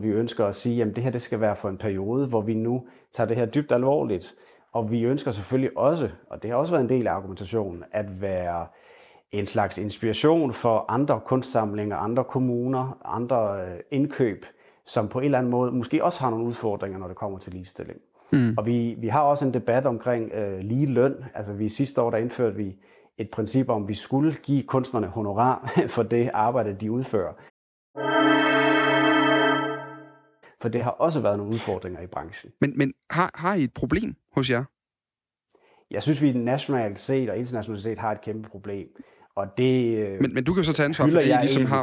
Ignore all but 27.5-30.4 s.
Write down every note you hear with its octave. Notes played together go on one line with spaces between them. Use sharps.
C#3 D#4 A4 E5 G6